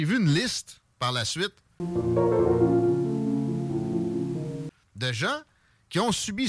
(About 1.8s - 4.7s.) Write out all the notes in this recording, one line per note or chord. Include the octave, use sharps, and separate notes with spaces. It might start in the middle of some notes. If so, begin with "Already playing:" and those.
Already playing: F3
A#2
F3 A#4 C#5
A4 C5
A#2
F#4 A#4
F3 C#4 F4
C#3
A3
C#3
F3
A2
F3
C#3
D#3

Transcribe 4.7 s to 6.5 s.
de gens qui ont subi